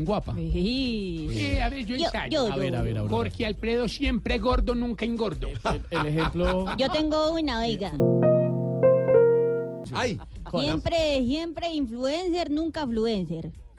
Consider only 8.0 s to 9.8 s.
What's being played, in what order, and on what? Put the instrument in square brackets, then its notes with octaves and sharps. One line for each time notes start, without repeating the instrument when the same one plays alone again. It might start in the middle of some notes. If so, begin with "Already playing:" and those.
Already playing: [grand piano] C3 F3 A#3
D#5
C5
C5
A#4